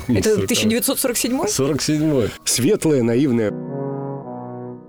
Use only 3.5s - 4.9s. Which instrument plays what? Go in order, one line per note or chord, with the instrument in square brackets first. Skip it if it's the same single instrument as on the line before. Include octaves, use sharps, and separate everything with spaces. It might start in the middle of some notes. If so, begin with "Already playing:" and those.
Already playing: [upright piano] D#3 F#3 B3
[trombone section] C#3
B2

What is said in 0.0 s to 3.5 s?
Это 1947 47 Светлое, наивное